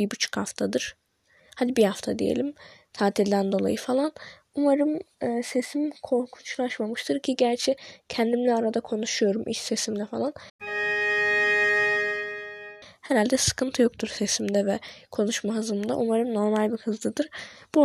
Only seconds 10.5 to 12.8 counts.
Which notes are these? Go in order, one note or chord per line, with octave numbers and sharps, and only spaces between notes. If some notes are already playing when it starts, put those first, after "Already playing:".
G#4 D#5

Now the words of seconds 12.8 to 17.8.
Herhalde sıkıntı yoktur sesimde ve konuşma hızımda. Umarım normal bir hızdadır. Bu